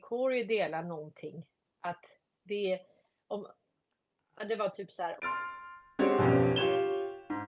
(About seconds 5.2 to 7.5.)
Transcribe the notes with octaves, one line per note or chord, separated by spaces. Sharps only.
C6 F6 A6 D7
G#3 C4 F#4 G4 C#5 D5
B1 F2 B3 C#4 G4
F4 G4 C#5 E7 G7
G#2